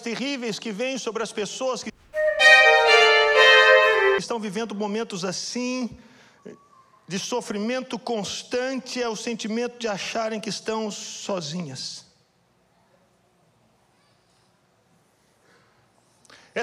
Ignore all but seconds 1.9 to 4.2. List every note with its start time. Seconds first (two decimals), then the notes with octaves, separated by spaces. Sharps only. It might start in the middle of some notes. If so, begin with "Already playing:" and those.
2.14 D#5
2.28 D5
2.40 C5 D#5 G5
2.64 A#4
2.77 A#4
2.87 A4 D5 F5
3.35 C5 D#5
3.82 A4
3.94 G4